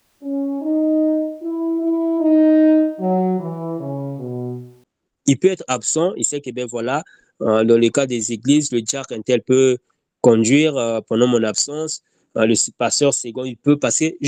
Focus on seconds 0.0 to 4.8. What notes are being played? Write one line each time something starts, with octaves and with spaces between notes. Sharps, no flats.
C#4
D#4
E4
E4
D#4
F#3
E3
C#3
B2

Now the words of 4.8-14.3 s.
Il peut être absent, il sait que, ben voilà, euh, dans le cas des églises, le diacre tel peut conduire euh, pendant mon absence, euh, le pasteur second, il peut passer.